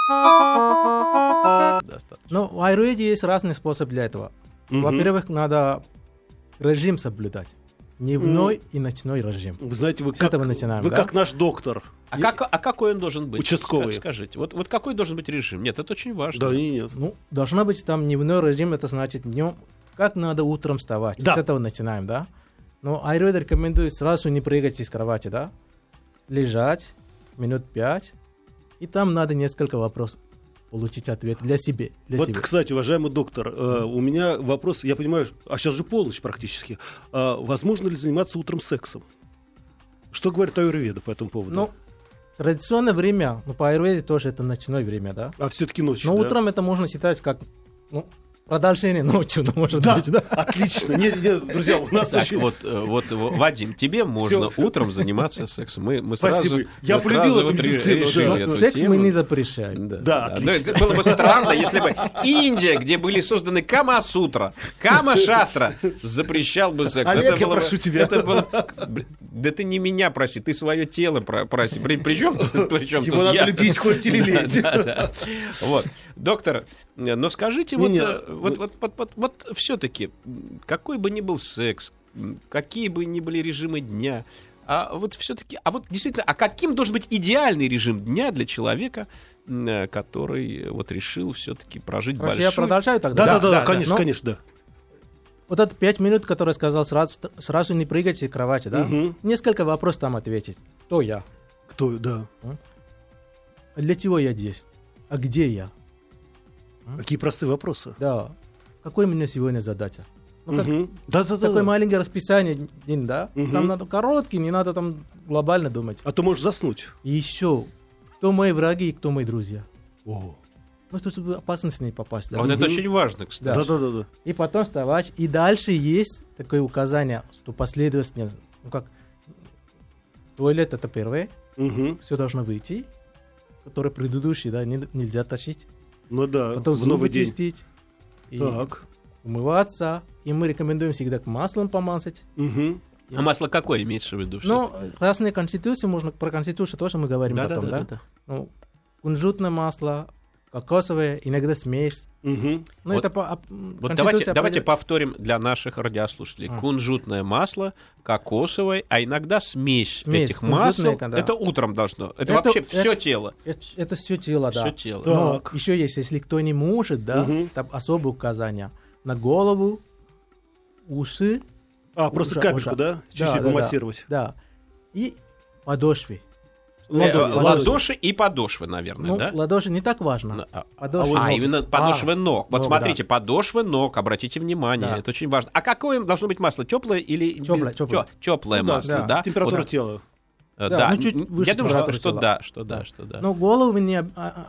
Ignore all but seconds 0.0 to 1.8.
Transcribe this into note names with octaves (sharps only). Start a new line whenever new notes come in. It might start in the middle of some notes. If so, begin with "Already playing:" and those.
Already playing: D#6
C#4
E4 D6
C#4
A#3
E4
A#3
E4
C#4
E4
F#3 E6
D#4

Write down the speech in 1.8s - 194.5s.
достаточно. Ну, в аюрведе есть разный способ для этого. Мгм. Во-первых, надо режим соблюдать. Дневной и ночной режим. Вы знаете, вы С как, этого начинаем, вы да? как наш доктор. А, как, а какой он должен быть? Участковый. Ска- Скажите, вот, вот какой должен быть режим? Нет, это очень важно. Да, не, нет. Ну, должна быть там дневной режим, это значит днем, как надо утром вставать. Да. С этого начинаем, да? Но аюрведа рекомендует сразу не прыгать из кровати, да? Лежать минут пять, и там надо несколько вопросов получить ответ для себя. Для Вот, себя. кстати, уважаемый доктор, э, у меня вопрос, я понимаю, а сейчас же полночь практически. А возможно ли заниматься утром сексом? Что говорит Аюрведа по этому поводу? Ну, традиционное время, ну, по аюрведе тоже это ночное время, да? а все-таки ночью, Но да? утром это можно считать как, ну, продолжение ночью, ну, может Да, быть, да? отлично. Нет, нет, друзья, у нас Так, очень... вот, э, вот, э, Вадим, тебе можно Всё. утром заниматься сексом. Мы, мы Спасибо. сразу, Я мы полюбил сразу эту вот медицину, да. эту Секс тему. мы не запрещаем. Да, Да, да. отлично. Но это было бы странно, если бы Индия, где были созданы Кама-сутра, Кама-шастра, запрещал бы секс. Олег, я было бы- прошу тебя. Это было... Да ты не меня проси, ты свое тело про- проси. При, причем, причем Его тут надо я? любить, хоть или лелеять. Да, да. Вот. Доктор, э, но скажите, вот, Не-не, э, вот, вот, вот, вот, вот все-таки, какой бы ни был секс, какие бы ни были режимы дня, а вот все-таки, а вот действительно, а каким должен быть идеальный режим дня для человека, э, который вот решил все-таки прожить Хорошо, большой... я продолжаю тогда. Да, да, да, да, конечно, Но- конечно, да. Вот это пять минут, которые сказал, сразу, сразу не прыгайте из кровати, да? Мгм. Несколько вопросов там ответить. Кто я? Кто, да. Для чего я здесь? А где я? Какие простые вопросы. Да. Какой у меня сегодня задача? Ну, как Мгм. Да, да, такое да. маленькое расписание день, да? Мгм. Там надо короткий, не надо там глобально думать. А то можешь заснуть. И еще, кто мои враги и кто мои друзья? О. Ну, то, чтобы опасность не попасть. А Да? вот это очень важно, кстати. Да. Да, да, да, да. И потом вставать. И дальше есть такое указание, что последовательно, ну как, туалет это первое, Мгм. все должно выйти, который предыдущий, да, не- нельзя тащить. Ну да, Потом в зубы новый день. чистить. И Так. умываться. И мы рекомендуем всегда к маслом помазать. Мгм. А масло какое имеется в виду? Но разные конституции, можно про конституцию тоже мы говорим да, потом, да, да? да, да. Ну, кунжутное масло, кокосовое, иногда смесь. Мгм. Ну, Вот- это по, об- Вот давайте, давайте определяет- повторим для наших радиослушателей. А. Кунжутное масло, кокосовое, а иногда смесь, Смесь, этих масел. кунжутное, да. Это утром должно. Это, Это- вообще это- все тело. Это, все тело, да. Все тело. Но Так. еще есть, если кто не может, да, Мгм. там особые указания. На голову, уши, А, просто Уша- капельку, уша. да? Чуть-чуть Да, да, помассировать. да, и подошвы. Э, Ладони, ладоши и подошвы, наверное, Ну, да? ладоши не так важно. А, Подошвы. а, ног. именно подошвы А, ног. Вот ног, смотрите, подошвы ног, обратите внимание, Да. это очень важно. А какое должно быть масло? Теплое или Тёплое, тёплое. теплое Ну да, масло, да. да? Температура Вот, тела. э, Да, да. ну, чуть выше Я думаю, что, что да, что да, что да. Но голову мы не, а- а-